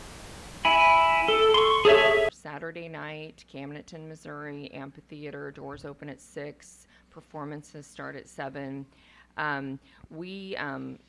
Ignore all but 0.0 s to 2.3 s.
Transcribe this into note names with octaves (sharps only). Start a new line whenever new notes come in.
E4 G#5 B5
A4
C6 C#6
G#4 A4 C#5 E5
E5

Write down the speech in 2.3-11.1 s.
Saturday night, Camdenton, Missouri, amphitheater, doors open at 6, performances start at 7. Um, we um,